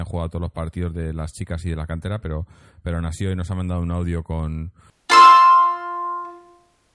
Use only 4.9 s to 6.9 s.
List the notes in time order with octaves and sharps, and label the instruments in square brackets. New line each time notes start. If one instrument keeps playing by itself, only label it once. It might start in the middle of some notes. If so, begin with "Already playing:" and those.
[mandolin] F4 C6 E6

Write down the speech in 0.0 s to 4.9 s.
jugado todos los partidos de las chicas y de la cantera, pero, pero aún así hoy nos ha mandado un audio con,